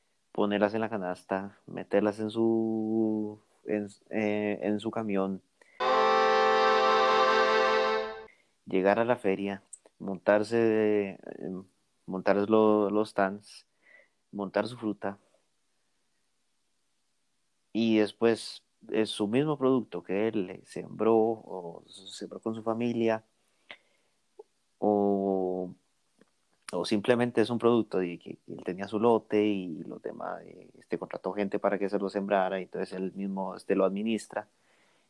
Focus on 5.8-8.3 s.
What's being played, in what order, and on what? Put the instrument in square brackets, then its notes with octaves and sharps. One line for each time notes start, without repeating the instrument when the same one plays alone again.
[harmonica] A3 G4 C5